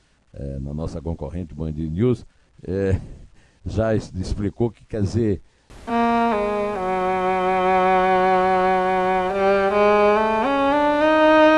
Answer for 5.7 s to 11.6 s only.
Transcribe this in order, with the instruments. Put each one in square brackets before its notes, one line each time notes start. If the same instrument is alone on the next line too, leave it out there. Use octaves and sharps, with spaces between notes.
[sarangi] A#3
G#3
F#3
G3
G#3
A3
C#4
D4
D#4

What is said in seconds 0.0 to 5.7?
é, na nossa concorrente Band News, é, já explicou que quer dizer